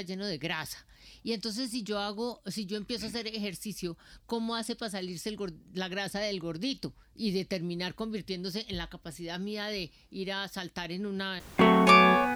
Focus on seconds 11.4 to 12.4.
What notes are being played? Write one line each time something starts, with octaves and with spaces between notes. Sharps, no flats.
F#3 A3 C4 F#4 C#6
B3 C#5 G#5 D6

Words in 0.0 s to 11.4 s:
lleno de grasa. Y entonces si yo hago, si yo empiezo a hacer ejercicio, ¿cómo hace para salirse la grasa del gordito y de terminar convirtiéndose en la capacidad mía de ir a saltar en, una,